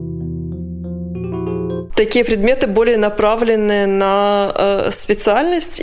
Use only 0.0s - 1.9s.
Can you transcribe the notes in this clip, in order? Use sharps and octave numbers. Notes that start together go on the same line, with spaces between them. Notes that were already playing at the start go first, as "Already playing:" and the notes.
Already playing: E2 C3 E3 E4 F#4
E2
F3
F3
A#2 F#4
G4
E4 F#4
F3 F#4 G#4
C5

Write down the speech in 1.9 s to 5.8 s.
такие предметы более направлены на э, специальность.